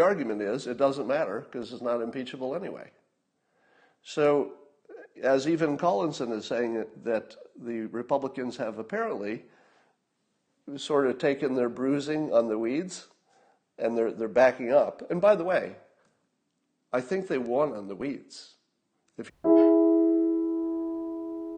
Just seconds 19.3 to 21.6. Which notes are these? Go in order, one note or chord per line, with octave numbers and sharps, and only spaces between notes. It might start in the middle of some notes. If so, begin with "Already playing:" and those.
E4 G#4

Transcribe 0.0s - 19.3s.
argument is it doesn't matter because it's not impeachable anyway. So, as even Collinson is saying that the Republicans have apparently sort of taken their bruising on the weeds and they're, they're backing up. And by the way, I think they won on the weeds. If